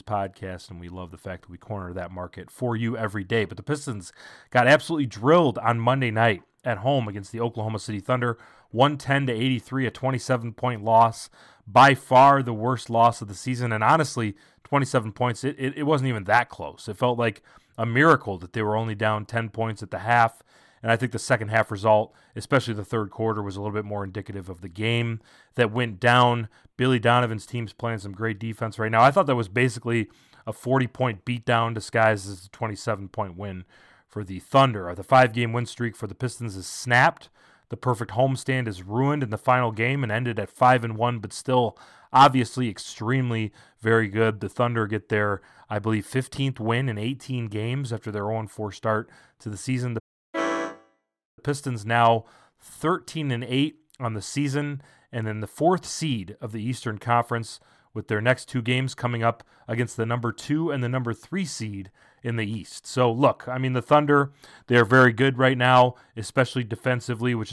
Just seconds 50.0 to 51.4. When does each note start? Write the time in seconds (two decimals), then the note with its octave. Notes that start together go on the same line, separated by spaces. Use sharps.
50.33 G2 E3 A3 C#4 E4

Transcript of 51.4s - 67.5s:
Pistons now 13 and 8 on the season, and then the fourth seed of the Eastern Conference with their next two games coming up against the number two and the number three seed in the East. So, look, I mean, the Thunder, they're very good right now, especially defensively, which